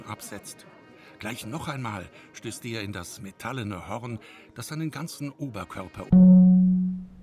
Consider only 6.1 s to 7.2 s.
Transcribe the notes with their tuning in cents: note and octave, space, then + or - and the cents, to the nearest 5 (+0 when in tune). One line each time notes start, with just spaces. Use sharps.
F#3 -15